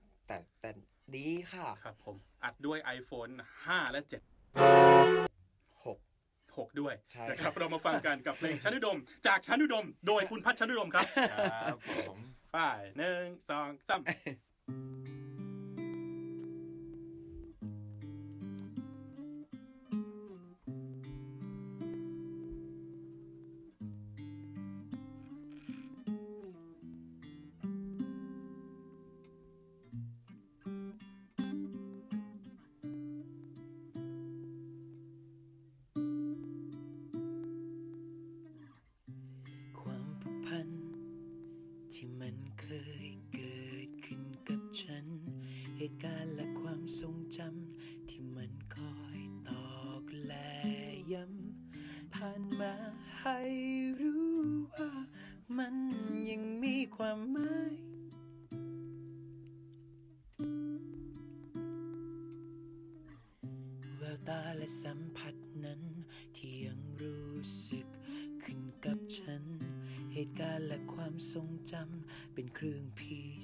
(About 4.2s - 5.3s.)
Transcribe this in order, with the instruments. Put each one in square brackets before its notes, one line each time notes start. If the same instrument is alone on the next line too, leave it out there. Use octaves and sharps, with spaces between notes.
[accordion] C#3 [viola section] F3 F#4 A4